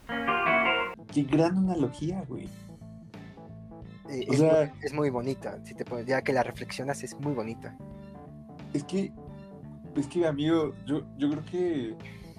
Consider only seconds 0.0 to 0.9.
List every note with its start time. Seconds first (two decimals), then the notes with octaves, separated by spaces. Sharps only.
0.09 A#3 C#4
0.28 F#3 F4 G4
0.46 A#3 C#4 E4 F#4
0.65 F#3 A#4 C5